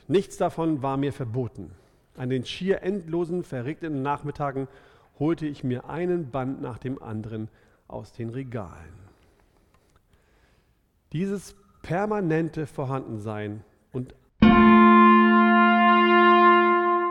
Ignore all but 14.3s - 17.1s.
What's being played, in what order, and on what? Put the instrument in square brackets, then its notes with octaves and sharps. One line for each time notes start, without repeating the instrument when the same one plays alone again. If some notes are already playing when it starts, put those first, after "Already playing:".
[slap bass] A3 [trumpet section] F4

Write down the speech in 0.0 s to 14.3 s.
Nichts davon war mir verboten. An den schier endlosen, verregneten Nachmittagen holte ich mir einen Band nach dem anderen aus den Regalen. Dieses permanente Vorhandensein und